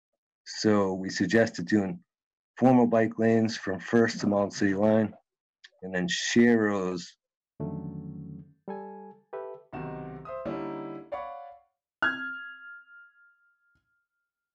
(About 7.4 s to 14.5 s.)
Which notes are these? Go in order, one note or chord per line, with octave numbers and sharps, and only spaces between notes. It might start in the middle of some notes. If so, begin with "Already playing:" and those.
F2 D3 D#3 F#3 A3 C#4
G3 A4 G#5
G4 A4 B4 E5
B1 C3 D#3 F#4 E7
C5 E5 D#6
D3 G3 A#3 C#4 D#4 E4
C#5 D5 F5 F#5 B5 C#6
F6 G#6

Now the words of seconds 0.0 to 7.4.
So we suggested doing formal bike lanes from First to Malden City Line, and then sharrows